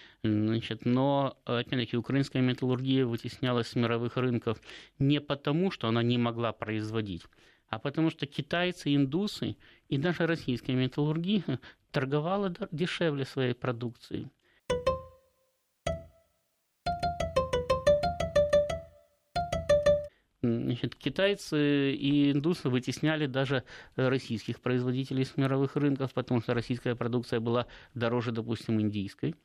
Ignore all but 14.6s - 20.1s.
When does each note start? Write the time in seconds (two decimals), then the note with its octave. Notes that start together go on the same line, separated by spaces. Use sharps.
14.70 B4
14.87 C5
15.87 E5
16.87 F5
17.03 F5
17.20 E5
17.37 C5
17.53 B4
17.70 C5
17.87 D5
18.03 F5
18.20 E5
18.36 D5
18.53 D5
18.70 E5
19.36 F5
19.53 E5
19.70 D5
19.86 D5